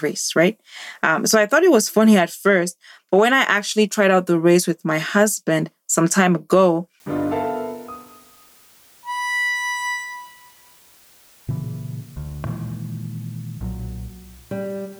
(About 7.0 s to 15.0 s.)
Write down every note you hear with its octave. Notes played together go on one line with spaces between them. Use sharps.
G2 D3 B3 D4 D#4 F4
B3 A4 A#4 E5 F5 A5
D#6
B5
A#2 C#3 E3
D2
A#2 D#3 E3 G#3
B1 A#2 F3 F#3
G3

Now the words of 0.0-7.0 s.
race, right? Um, so I thought it was funny at first, but when I actually tried out the race with my husband some time ago,